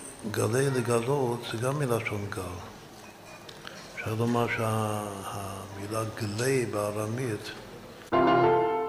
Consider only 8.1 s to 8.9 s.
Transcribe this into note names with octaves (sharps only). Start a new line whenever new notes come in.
C2 C3 E3 F4
F4
A4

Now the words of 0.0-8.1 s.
גלי לגלות זה גם מלשון גל. אפשר לומר שהמילה גלי בארמית,